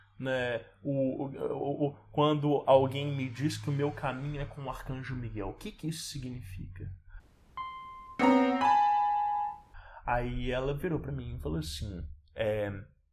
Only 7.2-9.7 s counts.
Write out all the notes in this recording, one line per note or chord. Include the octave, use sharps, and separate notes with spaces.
C6
B3 C4 C#5 A#5 C#7
G#5 A5 B5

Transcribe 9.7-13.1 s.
Aí ela virou para mim e falou assim: é,